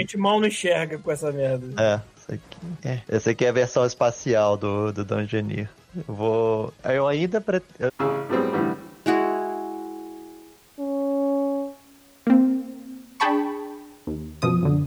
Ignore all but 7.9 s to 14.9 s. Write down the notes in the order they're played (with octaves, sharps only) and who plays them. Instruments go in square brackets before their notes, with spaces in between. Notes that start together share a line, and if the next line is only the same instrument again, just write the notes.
[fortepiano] A1 C#3 G#4 E6
A2 F#3 G3 B3 C4 G#4
A2 D3 E3 G3
[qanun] G#3 E4 F#4 G#4
[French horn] C#4
[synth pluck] A#3 C4
D4 G#4 G5 A5 B5 C#6
D#2
F#2 B2 F3 D#6
F#2 D3